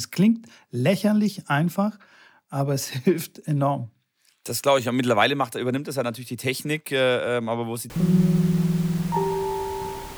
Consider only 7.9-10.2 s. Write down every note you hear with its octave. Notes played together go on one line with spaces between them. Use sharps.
E3 F#3
G4 A5 A#5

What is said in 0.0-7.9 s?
Es klingt lächerlich einfach, aber es hilft enorm. Das glaube ich. Und mittlerweile macht, übernimmt das ja natürlich die Technik, äh, ähm, aber wo es die